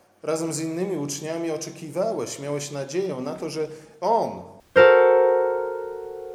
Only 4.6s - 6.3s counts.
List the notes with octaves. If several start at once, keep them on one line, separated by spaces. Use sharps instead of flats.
F#4 A4 A#4 C5